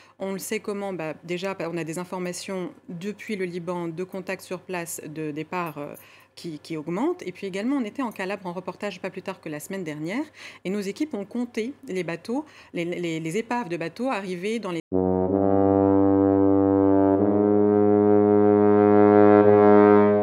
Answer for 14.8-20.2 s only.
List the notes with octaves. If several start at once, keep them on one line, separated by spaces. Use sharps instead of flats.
F#2
G2
G#2
G#2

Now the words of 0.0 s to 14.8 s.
On le sait comment bah, Déjà, on a des informations depuis le Liban de contacts sur place de départ. Euh, qui, qui, augmente. Et puis également, on était en Calabre en reportage pas plus tard que la semaine dernière. Et nos équipes ont compté les bateaux, les, les, épaves de bateaux arrivés dans les